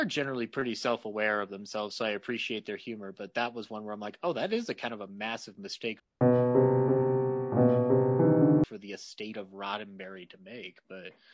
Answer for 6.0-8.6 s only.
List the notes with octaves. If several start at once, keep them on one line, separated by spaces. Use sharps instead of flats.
B2
C3
C3
A#2
B2
C3
E3
D#3
D3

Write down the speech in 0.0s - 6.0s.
generally pretty self aware of themselves, so I appreciate their humor. But that was one where I'm like, oh, that is a kind of a massive mistake